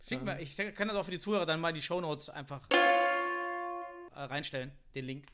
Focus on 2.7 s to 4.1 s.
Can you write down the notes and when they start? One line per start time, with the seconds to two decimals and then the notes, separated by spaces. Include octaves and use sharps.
2.71 F4 C#5